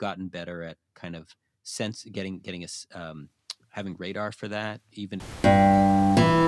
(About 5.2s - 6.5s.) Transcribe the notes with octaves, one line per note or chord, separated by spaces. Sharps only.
G2
E3